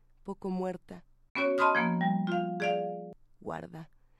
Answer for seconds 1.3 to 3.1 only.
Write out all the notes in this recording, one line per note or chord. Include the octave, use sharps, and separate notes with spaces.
B3 C#4 F#4 C#5
D#5 A5 B5 C6 D#6 F6
F3 A#3 B3
G3
F4 F5
G#4 D5 F5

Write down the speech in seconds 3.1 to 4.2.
guarda.